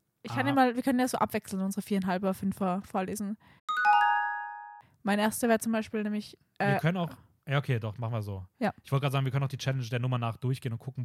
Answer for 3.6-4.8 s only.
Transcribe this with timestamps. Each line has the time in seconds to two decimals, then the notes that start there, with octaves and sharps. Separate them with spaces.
3.69 D#6
3.77 F#6
3.85 G#5
3.93 A#5
4.01 G#6